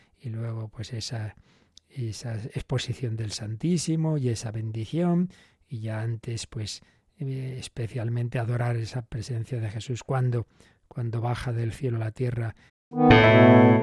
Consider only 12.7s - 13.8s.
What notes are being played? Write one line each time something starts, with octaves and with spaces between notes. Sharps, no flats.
D#3 B3
A2 A3
B2 E4 E5 B5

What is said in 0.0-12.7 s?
y luego pues esa, esa exposición del Santísimo y esa bendición, y ya antes pues eh, especialmente adorar esa presencia de Jesús cuando cuando baja del cielo a la tierra